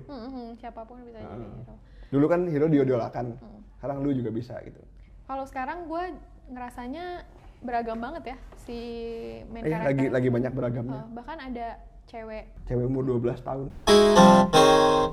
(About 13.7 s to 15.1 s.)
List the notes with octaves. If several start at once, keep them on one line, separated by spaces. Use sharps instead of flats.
G#3 D#4 E4 F#4 G#4
C3 F3 G3 C4 D4
D#3 C4 D#4 G#4 C5 C#5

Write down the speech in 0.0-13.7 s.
Hmm, hmm, siapa pun bisa jadi Heeh. hero Dulu kan hero diodolakan, Hmm. sekarang lu juga bisa gitu. kalau sekarang gue ngerasanya beragam banget ya si main Eh karakter lagi lagi banyak beragamnya. Uh, bahkan ada cewek Cewek umur 12 tahun.